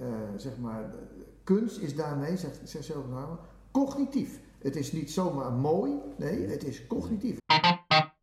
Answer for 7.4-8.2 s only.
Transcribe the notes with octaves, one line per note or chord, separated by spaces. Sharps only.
D#3
F3
D#3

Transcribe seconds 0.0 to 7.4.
zeg maar, kunst is daarmee, zegt, zegt Schopenhauer, cognitief. Het is niet zomaar mooi, nee, het is cognitief.